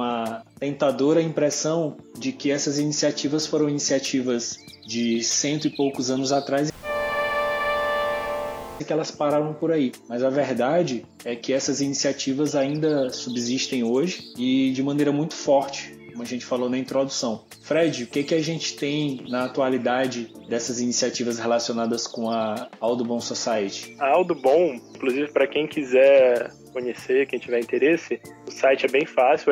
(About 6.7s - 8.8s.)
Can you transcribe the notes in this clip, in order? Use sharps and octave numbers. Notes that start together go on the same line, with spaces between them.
A#2 A3 C4 D5